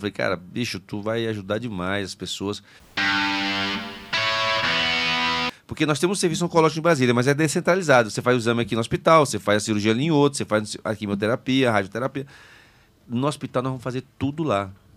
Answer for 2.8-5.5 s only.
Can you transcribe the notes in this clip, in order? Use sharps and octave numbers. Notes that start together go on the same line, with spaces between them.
G2
E4 C#5
E2 B3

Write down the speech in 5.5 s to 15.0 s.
Porque nós temos um serviço oncológico em Brasília, mas é descentralizado. Você faz o exame aqui no hospital, você faz a cirurgia ali em outro, você faz a quimioterapia, a radioterapia. No hospital nós vamos fazer tudo lá.